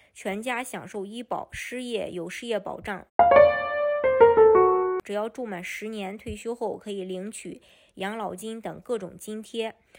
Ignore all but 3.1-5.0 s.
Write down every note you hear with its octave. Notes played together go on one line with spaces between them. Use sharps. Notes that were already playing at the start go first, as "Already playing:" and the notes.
F5
C#5
D5
C5
A#4
A4
F#4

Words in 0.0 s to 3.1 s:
全家享受医保，失业有失业保障。